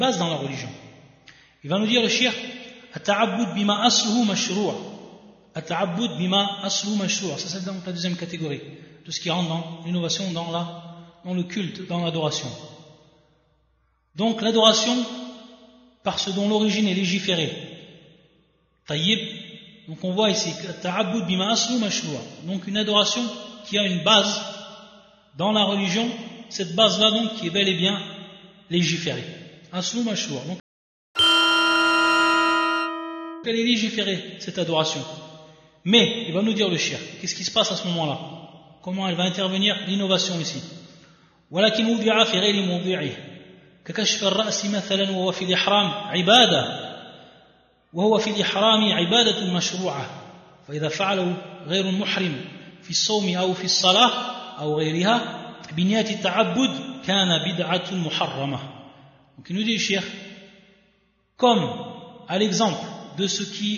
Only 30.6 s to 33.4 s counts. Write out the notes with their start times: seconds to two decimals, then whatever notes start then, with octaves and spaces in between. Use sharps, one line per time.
31.19 E4 D#5 F6 G7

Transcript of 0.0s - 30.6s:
base dans la religion. Il va nous dire le shir, bima asluhu mashru'a. bima mashru'a. Ça c'est donc la deuxième catégorie de ce qui rentre dans l'innovation, dans, dans le culte, dans l'adoration. Donc l'adoration par ce dont l'origine est légiférée. Tayyib, donc on voit ici donc une adoration qui a une base dans la religion, cette base-là donc qui est bel et bien légiférée. Aslu Donc